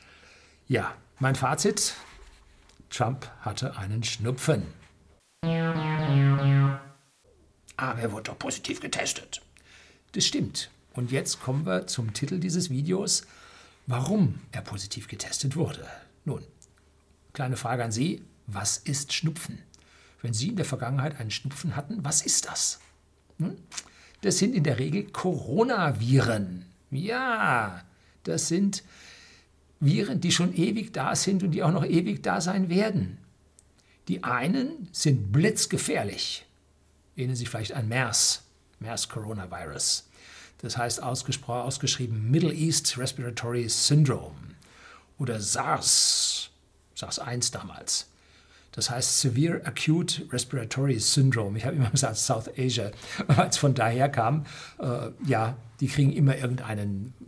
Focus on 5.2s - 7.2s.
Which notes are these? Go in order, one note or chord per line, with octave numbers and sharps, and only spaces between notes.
E3
D#3
D#3
C#3
C#3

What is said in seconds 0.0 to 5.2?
Ja, mein Fazit. Trump hatte einen Schnupfen.